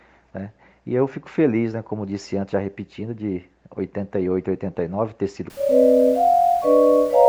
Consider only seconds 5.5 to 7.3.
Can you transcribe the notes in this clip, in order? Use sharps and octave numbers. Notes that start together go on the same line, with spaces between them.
C#5 D5
C4 B4 D5 D#5
F5 F#5
D4 B4 D5 D#5 C#6
B4 C#5 D#5 F5 G#5 A#5